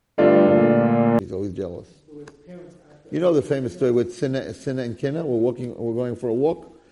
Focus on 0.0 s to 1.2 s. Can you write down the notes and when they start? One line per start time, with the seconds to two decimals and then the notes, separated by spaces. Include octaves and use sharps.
0.18 G2 D3 A3 D4 F4
0.51 A#2